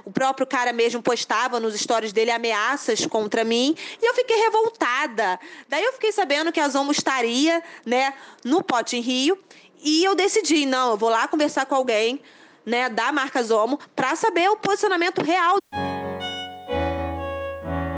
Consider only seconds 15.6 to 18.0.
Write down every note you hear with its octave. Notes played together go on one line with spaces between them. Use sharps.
F#2 C#3 G#3 C#4 G#5
F#5
E2 E3 C#4 B4
C#5
E2 E3 C#4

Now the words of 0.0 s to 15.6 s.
O próprio cara mesmo postava nos stories dele ameaças contra mim e eu fiquei revoltada. Daí eu fiquei sabendo que a Zomo estaria, né, no Pote em Rio e eu decidi, não, eu vou lá conversar com alguém né, da marca Zomo para saber o posicionamento real